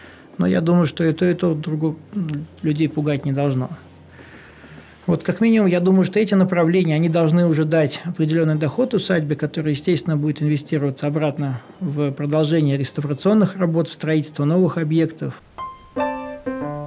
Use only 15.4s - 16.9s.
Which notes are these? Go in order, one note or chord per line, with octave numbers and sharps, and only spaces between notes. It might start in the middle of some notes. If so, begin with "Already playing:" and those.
C6
C4 D5 A5
C4
D3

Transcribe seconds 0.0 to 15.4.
Но я думаю, что и то, и то другу, людей пугать не должно. Вот как минимум, я думаю, что эти направления, они должны уже дать определенный доход усадьбе, который, естественно, будет инвестироваться обратно в продолжение реставрационных работ, в строительство новых объектов.